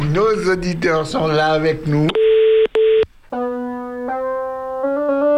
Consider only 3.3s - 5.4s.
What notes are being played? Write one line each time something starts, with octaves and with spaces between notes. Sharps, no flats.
B3
C4
C#4
D4
C#4
D4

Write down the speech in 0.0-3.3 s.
Nos auditeurs sont là avec nous.